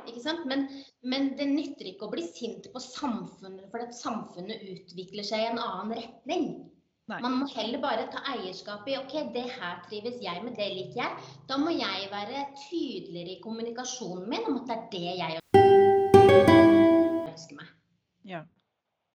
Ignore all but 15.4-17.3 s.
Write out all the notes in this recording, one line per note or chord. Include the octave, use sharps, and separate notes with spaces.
G4
G4
C#5
E4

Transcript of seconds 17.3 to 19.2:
ønsker meg. Ja.